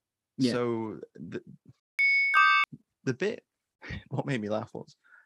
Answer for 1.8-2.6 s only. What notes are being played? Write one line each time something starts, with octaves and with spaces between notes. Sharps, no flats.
C#7
D6 D#6 G6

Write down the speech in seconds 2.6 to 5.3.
the bit what made me laugh was